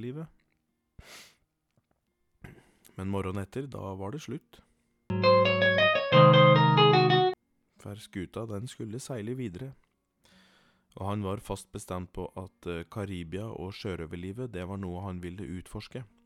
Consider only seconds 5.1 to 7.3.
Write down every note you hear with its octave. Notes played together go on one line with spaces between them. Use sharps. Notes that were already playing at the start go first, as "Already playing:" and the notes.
Already playing: G#2 F#3
C5
C#5
C#5
D#5
C#5
C3 D#3 G#3 C5
C5
A#4
G#4
F#4
F#4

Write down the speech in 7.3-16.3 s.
for skuta den skulle seile videre. Og han var fast bestemt på at eh, Karibia og sjørøverlivet, det var noe han ville utforske.